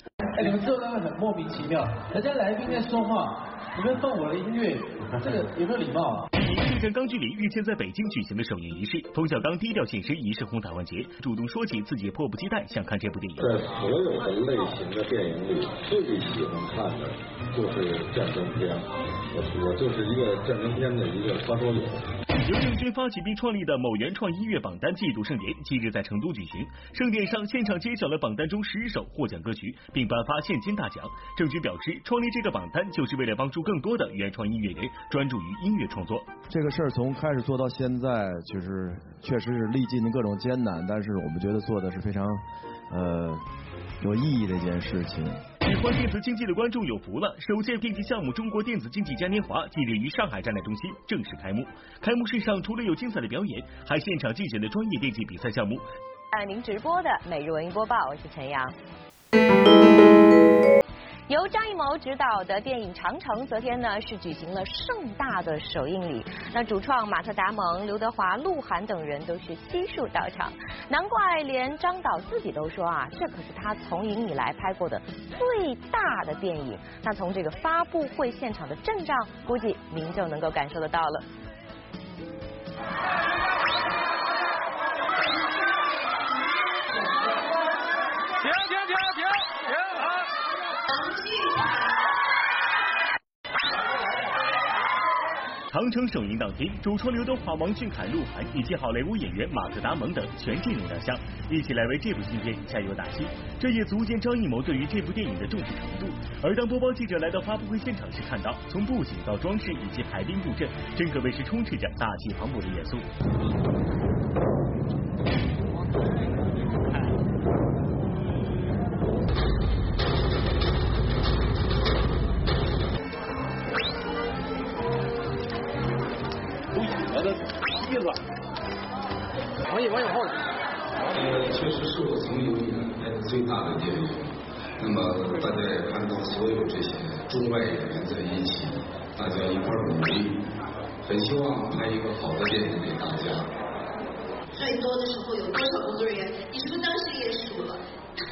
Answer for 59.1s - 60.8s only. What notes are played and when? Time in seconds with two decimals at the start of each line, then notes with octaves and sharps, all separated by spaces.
59.33 A3 B4
59.49 G3
59.66 G#3 E4
59.82 A3
59.98 G#3 E4
60.31 B4
60.63 C#5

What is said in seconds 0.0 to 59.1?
哎，你们制作单位很莫名其妙，人家来宾在说话，你们放我的音乐，这个有没有礼貌啊？电影《正战钢锯岭》日前在北京举行的首映仪式，冯小刚低调现身仪式红毯环节，主动说起自己迫不及待想看这部电影。在所有的类型的电影里，最喜欢看的就是战争片。我我就是一个战争片的一个发烧友。由郑钧发起并创立的某原创音乐榜单季度盛典，近日在成都举行。盛典上，现场揭晓了榜单中十首获奖歌曲，并颁发现金大奖。郑钧表示，创立这个榜单就是为了帮助更多的原创音乐人专注于音乐创作。这个事儿从开始做到现在，就是确实是历尽各种艰难，但是我们觉得做的是非常呃有意义的一件事情。喜欢电子竞技的观众有福了！首届电竞项目中国电子竞技嘉年华近日于上海展览中心正式开幕。开幕式上除了有精彩的表演，还现场进行了专业电竞比赛项目。爱您直播的每日文艺播报，我是陈阳。